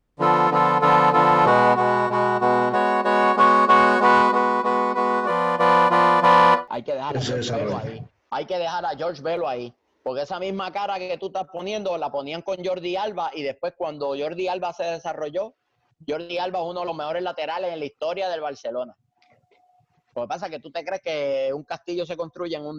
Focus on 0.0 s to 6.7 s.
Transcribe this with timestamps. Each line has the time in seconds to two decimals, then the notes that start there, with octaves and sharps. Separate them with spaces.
0.19 D3 F3 B3 F4 A4
0.50 D3 F3 B3 F4 A4
0.82 D3 F3 B3 F4 A4
1.13 D3 F3 B3 F4 A4
1.45 B2 G#3 B3 F#4
1.77 B2 G#3 B3 F#4
2.10 B2 G#3 B3 F#4
2.41 B2 G#3 B3 F#4
2.72 G#3 B3 F#4 C#5
3.04 G#3 B3 F#4 C#5
3.36 G#3 B3 F#4 C#5
3.68 G#3 B3 F#4 C#5
3.99 G#3 B3 F#4 B4
4.32 G#3 B3 F#4 B4
4.63 G#3 B3 F#4 B4
4.95 G#3 B3 F#4 B4
5.26 F3 B3 F4 B4 D5
5.59 F3 B3 F4 B4 D5
5.91 F3 B3 F4 B4 D5
6.22 F3 B3 F4 B4 D5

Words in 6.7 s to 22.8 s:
Hay que dejar a Que George Velo ahí. Hay que dejar a George Velo ahí. Porque esa misma cara que tú estás poniendo la ponían con Jordi Alba y después cuando Jordi Alba se desarrolló, Jordi Alba es uno de los mejores laterales en la historia del Barcelona. Lo que pasa es que tú te crees que un castillo se construye en un